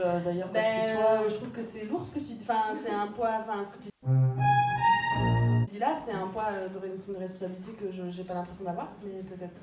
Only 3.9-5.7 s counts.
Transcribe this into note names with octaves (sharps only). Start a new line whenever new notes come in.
C3
G#5
A#5
A#1